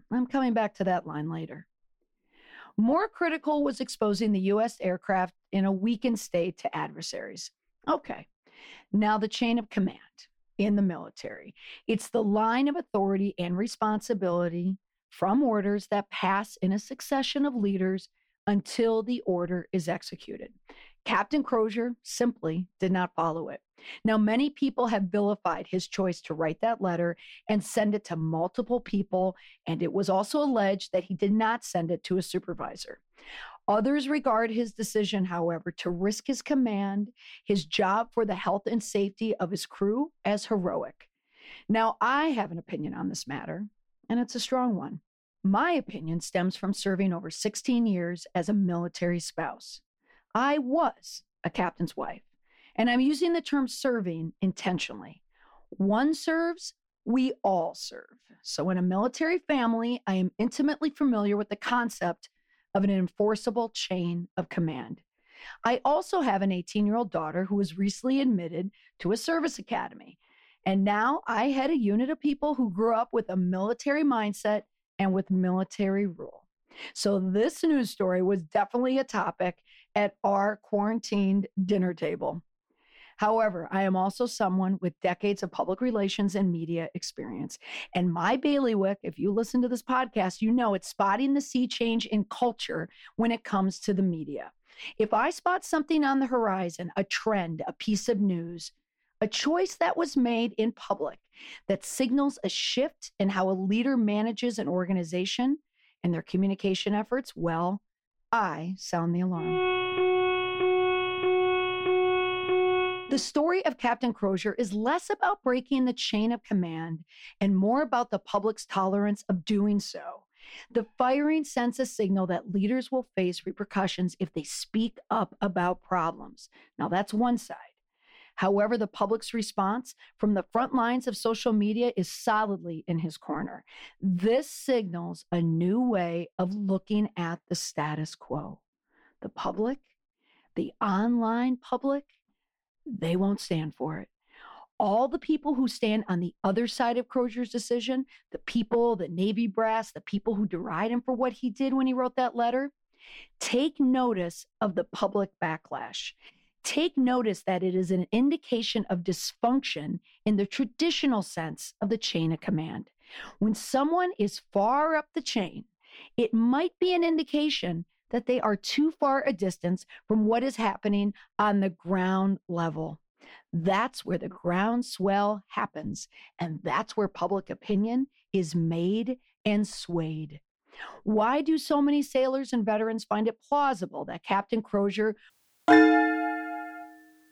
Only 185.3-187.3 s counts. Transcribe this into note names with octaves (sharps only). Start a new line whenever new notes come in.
D#4 A4 F5 G#5 A6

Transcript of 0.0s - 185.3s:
I'm coming back to that line later. More critical was exposing the U.S. aircraft in a weakened state to adversaries. Okay, now the chain of command in the military. It's the line of authority and responsibility from orders that pass in a succession of leaders until the order is executed. Captain Crozier simply did not follow it. Now, many people have vilified his choice to write that letter and send it to multiple people, and it was also alleged that he did not send it to a supervisor. Others regard his decision, however, to risk his command, his job for the health and safety of his crew as heroic. Now, I have an opinion on this matter, and it's a strong one. My opinion stems from serving over 16 years as a military spouse. I was a captain's wife, and I'm using the term serving intentionally. One serves, we all serve. So, in a military family, I am intimately familiar with the concept of an enforceable chain of command. I also have an 18 year old daughter who was recently admitted to a service academy. And now I head a unit of people who grew up with a military mindset and with military rule. So, this news story was definitely a topic at our quarantined dinner table. However, I am also someone with decades of public relations and media experience. And my bailiwick, if you listen to this podcast, you know it's spotting the sea change in culture when it comes to the media. If I spot something on the horizon, a trend, a piece of news, a choice that was made in public that signals a shift in how a leader manages an organization and their communication efforts, well, I sound the alarm. The story of Captain Crozier is less about breaking the chain of command and more about the public's tolerance of doing so. The firing sends a signal that leaders will face repercussions if they speak up about problems. Now, that's one side. However, the public's response from the front lines of social media is solidly in his corner. This signals a new way of looking at the status quo. The public, the online public, they won't stand for it. All the people who stand on the other side of Crozier's decision, the people, the Navy brass, the people who deride him for what he did when he wrote that letter, take notice of the public backlash. Take notice that it is an indication of dysfunction in the traditional sense of the chain of command. When someone is far up the chain, it might be an indication that they are too far a distance from what is happening on the ground level. That's where the groundswell happens. And that's where public opinion is made and swayed. Why do so many sailors and veterans find it plausible that Captain Crozier